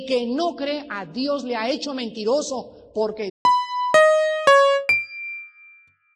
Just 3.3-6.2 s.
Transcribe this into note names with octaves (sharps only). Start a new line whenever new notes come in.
B5
D#5
C#5
D7